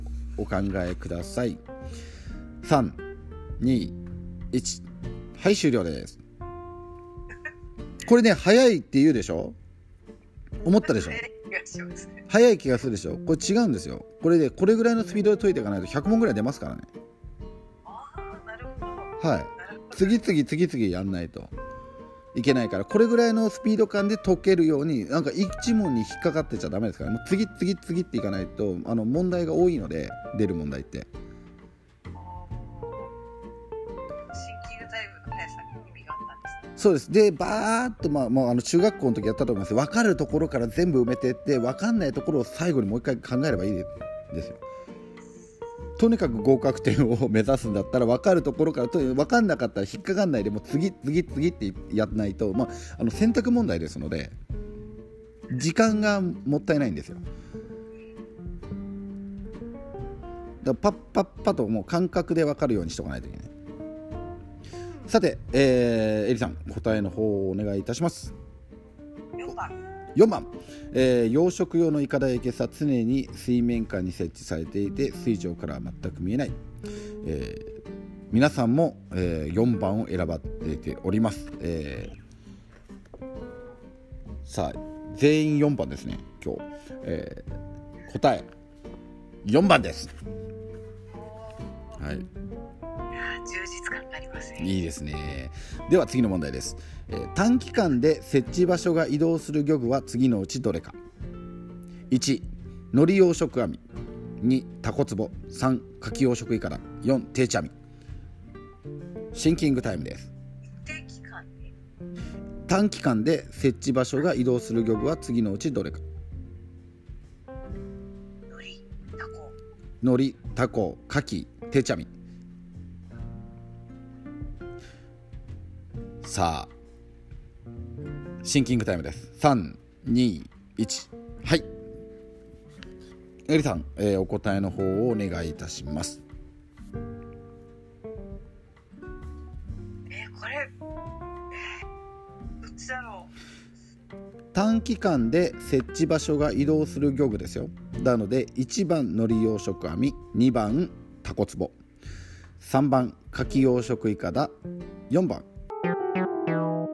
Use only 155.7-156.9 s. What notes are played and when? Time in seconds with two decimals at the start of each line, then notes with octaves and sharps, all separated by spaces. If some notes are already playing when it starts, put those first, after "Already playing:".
Already playing: G#4 A4
155.83 F3 G4
155.99 F#4
156.10 F#4
156.15 F#3 F4
156.32 E4
156.47 E3 D#4